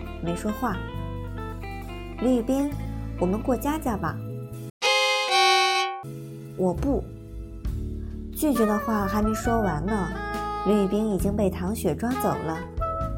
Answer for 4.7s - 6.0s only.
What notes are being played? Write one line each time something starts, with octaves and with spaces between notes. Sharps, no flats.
G#4 C5
F#4 G5